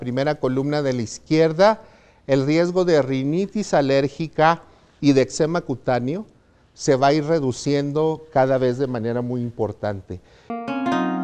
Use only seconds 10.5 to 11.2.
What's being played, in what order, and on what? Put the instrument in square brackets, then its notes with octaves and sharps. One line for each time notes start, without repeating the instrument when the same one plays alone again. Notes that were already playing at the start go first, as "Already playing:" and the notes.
Already playing: [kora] A#3
[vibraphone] C4 [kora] C#4
[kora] F4
[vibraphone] F#3 [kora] D#4